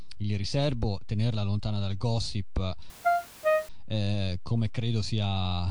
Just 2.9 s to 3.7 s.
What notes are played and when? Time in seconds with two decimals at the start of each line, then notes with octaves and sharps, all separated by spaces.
3.06 F5
3.46 D#5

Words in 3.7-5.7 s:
eh, come credo sia,